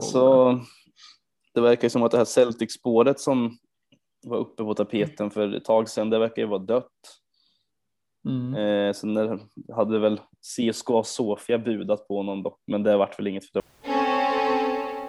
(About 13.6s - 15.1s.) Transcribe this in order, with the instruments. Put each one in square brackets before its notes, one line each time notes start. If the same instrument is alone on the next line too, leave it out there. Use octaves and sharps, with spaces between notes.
[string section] C4 C#4 A4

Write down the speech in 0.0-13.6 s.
Alltså, det verkar ju som att det här Celtic-spåret som var uppe på tapeten för ett tag sedan, det verkar ju vara dött. Mm. Eh, sen där hade väl CSKA Sofia budat på honom dock, men det vart väl inget för det